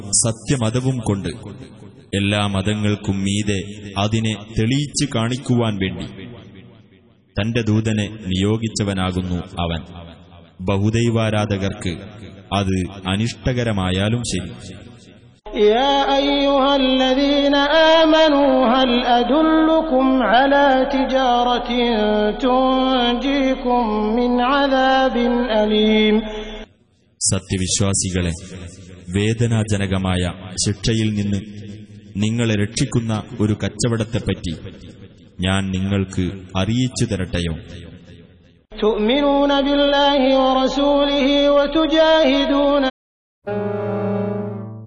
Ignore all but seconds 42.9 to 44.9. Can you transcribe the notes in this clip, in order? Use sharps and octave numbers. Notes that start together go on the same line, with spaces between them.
A2 G3 G#3